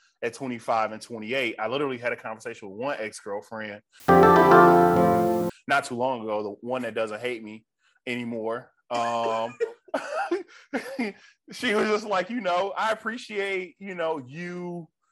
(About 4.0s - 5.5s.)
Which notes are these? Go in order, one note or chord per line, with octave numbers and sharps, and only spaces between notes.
F2 D3 F3 G4
A4
E4 G4
F4 A4
A2 F3